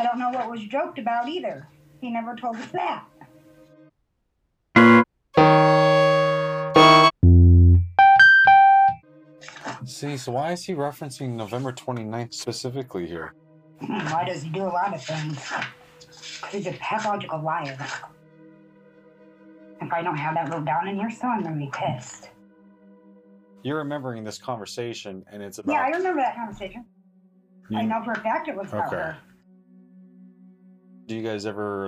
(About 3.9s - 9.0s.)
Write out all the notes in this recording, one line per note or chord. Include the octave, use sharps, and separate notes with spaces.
A#2 F4 B4 C#5
D#3 C#5
D#3 E4 C#6
F2
G5
G6
G5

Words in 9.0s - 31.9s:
See, so why is he referencing November 29th specifically here? Hmm, Why does he do a lot of things? He's a pathological liar. If I don't have that wrote down in here, so I'm gonna be pissed. You're remembering this conversation, and it's about. Yeah, I remember that conversation. I know for a fact it was about Okay. her. Do you guys ever